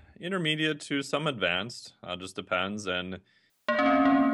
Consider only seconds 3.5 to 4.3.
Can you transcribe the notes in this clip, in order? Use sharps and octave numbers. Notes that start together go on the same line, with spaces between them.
A#3
C#4
C4
A#3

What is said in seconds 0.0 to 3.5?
intermediate to some advanced. Uh, just depends, and